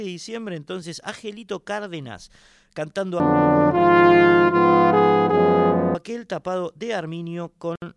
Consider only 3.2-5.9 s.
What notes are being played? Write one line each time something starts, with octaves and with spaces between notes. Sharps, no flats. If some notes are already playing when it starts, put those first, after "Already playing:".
Already playing: F2 D3 F#3 B3 D4
G#1 G#2 F3 F4
G#2 F3 B3 F4
G#4
F#2 F3 G#3 B3 G#4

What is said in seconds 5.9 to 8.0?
aquel tapado de Arminio con